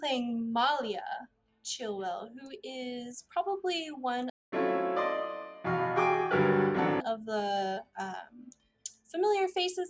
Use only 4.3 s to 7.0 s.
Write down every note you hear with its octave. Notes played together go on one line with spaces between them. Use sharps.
F#3 A3 C4 C#4 E4 F4
D5 D#5 C6
E2 B2 F#4 F5
F#4 G#4 G5 G#5 D6
D2 G2 F#3 G3 A#4 B4
A1 F#3 C4 D4 A4 F#5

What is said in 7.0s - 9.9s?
of the um, familiar faces